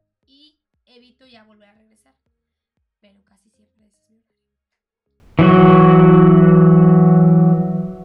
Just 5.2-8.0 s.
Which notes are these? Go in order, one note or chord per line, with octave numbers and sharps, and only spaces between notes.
E3 F#3 F#4